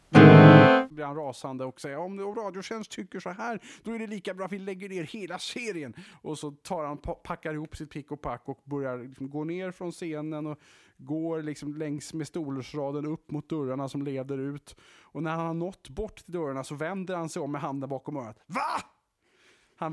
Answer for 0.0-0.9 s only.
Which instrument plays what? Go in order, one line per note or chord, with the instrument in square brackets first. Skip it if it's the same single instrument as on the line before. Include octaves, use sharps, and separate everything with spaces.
[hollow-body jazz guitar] A2 D3 G#3 [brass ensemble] D#3 [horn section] A3 B3 C4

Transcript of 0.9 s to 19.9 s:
blir han rasande och säger om, om Radiotjänst tycker så här, då är det lika bra att vi lägger ner hela serien. Och så tar han, packar ihop sitt pick och pack och börjar liksom gå ner från scenen och går liksom längs med stolsraden upp mot dörrarna som leder ut. Och när han har nått bort till dörrarna så vänder han sig om med handen bakom örat. VA? Han